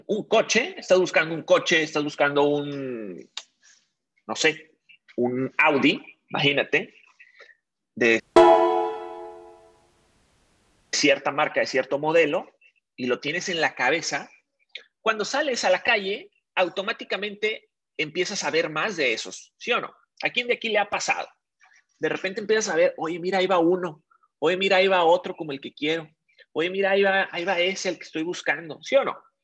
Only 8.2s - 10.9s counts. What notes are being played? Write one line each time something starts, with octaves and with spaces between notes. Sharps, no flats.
F4 A4 E5 F#5 G#5 B5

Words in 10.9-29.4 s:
cierta marca, de cierto modelo, y lo tienes en la cabeza, cuando sales a la calle, automáticamente empiezas a ver más de esos, ¿sí o no? ¿A quién de aquí le ha pasado? De repente empiezas a ver, oye, mira, ahí va uno, oye, mira, ahí va otro como el que quiero, oye, mira, ahí va, ahí va ese el que estoy buscando, ¿sí o no?